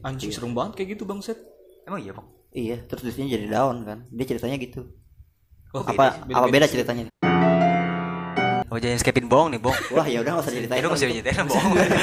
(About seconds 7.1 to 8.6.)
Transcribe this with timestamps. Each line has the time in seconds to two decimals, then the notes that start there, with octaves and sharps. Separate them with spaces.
7.22 F2 C#3 F3 F#5
7.41 E5
7.61 F5
8.36 B2 G3 F#5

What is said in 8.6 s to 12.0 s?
Oh, jangan si Kevin bohong nih, bohong. Wah, ya udah enggak usah ceritain. lu masih ceritain bohong.